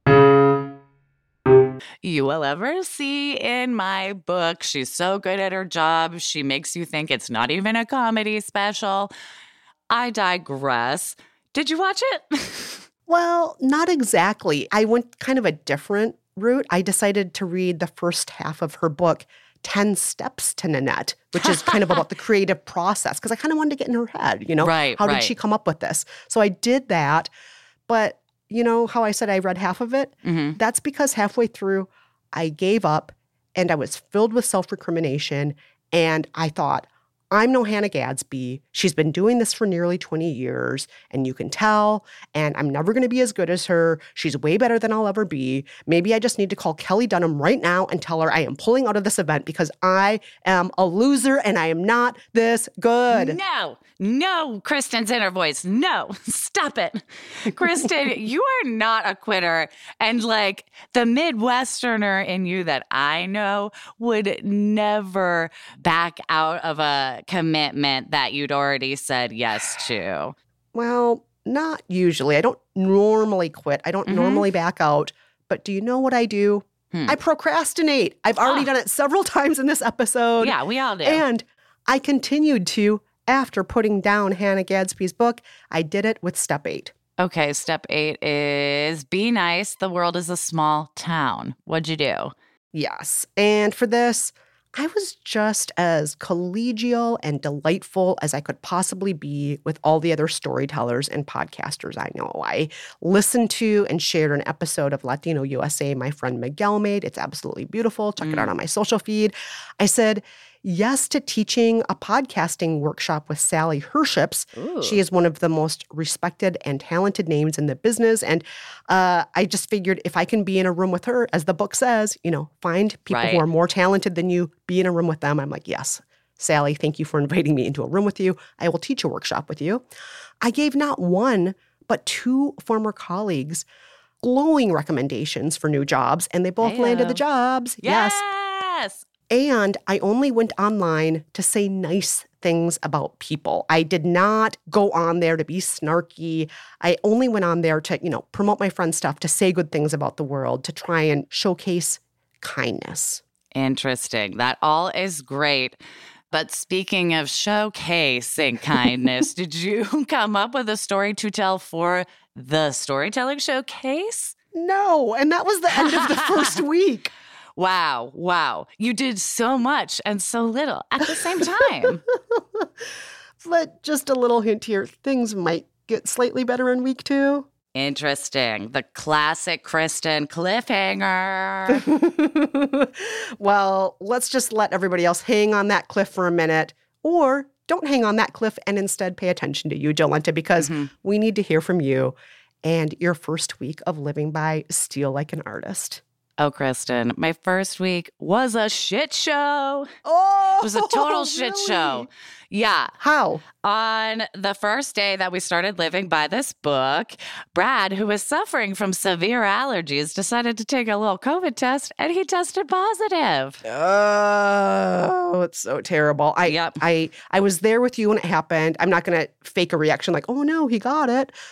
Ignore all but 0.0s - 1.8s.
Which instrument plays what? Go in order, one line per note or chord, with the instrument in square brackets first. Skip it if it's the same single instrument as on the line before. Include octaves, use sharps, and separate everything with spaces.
[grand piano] C#3
C3